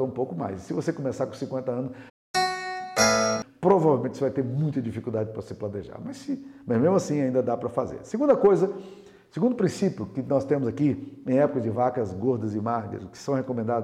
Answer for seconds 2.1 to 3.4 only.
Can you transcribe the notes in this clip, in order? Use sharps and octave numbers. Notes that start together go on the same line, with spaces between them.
F#4
A2 B4 F5 G#5